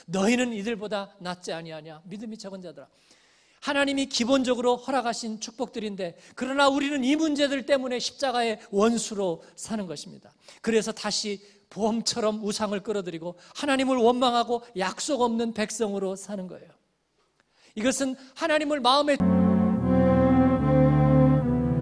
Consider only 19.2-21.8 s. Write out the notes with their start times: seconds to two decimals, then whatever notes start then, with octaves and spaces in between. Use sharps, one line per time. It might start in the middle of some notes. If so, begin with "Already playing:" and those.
Already playing: F#2 F#3 A3 C4
19.80 E2 B2 F#3 C4
20.62 D2 D3 A3 C4
21.43 D2 C3 E3 B3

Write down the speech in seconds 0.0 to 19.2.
너희는 이들보다 낫지 아니하냐 믿음이 적은 자들아 하나님이 기본적으로 허락하신 축복들인데 그러나 우리는 이 문제들 때문에 십자가의 원수로 사는 것입니다. 그래서 다시 보험처럼 우상을 끌어들이고 하나님을 원망하고 약속 없는 백성으로 사는 거예요. 이것은 하나님을 마음의